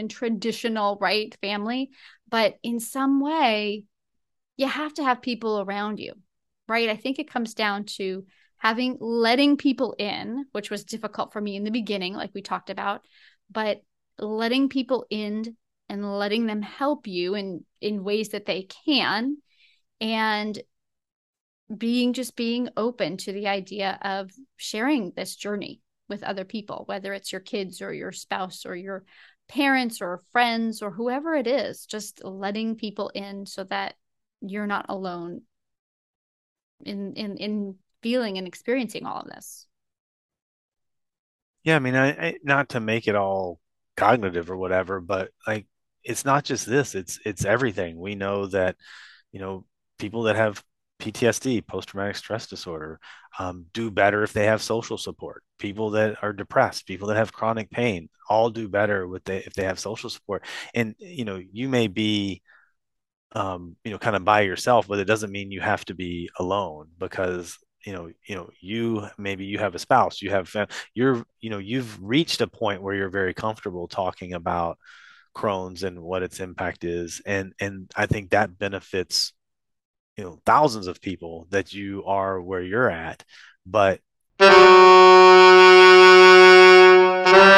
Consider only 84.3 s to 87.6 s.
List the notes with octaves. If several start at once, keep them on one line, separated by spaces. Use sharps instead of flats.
G3
F#3
F#3
G3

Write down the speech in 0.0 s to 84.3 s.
in traditional right family, but in some way, you have to have people around you, right? I think it comes down to having letting people in, which was difficult for me in the beginning, like we talked about, but letting people in and letting them help you in in ways that they can and being just being open to the idea of sharing this journey with other people whether it's your kids or your spouse or your parents or friends or whoever it is just letting people in so that you're not alone in in in feeling and experiencing all of this. Yeah, I mean, I, I, not to make it all cognitive or whatever, but like it's not just this; it's it's everything. We know that you know people that have PTSD, post traumatic stress disorder, um, do better if they have social support. People that are depressed, people that have chronic pain, all do better with the, if they have social support. And you know, you may be um, you know, kind of by yourself, but it doesn't mean you have to be alone because you know you know you maybe you have a spouse you have you're you know you've reached a point where you're very comfortable talking about crohn's and what its impact is and and i think that benefits you know thousands of people that you are where you're at but